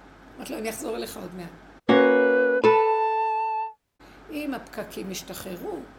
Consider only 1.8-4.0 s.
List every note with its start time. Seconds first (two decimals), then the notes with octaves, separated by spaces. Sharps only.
1.89 A#3 C#4 F#4 B4
2.64 A4 B4 A5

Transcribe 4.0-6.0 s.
אם הפקקים ישתחררו,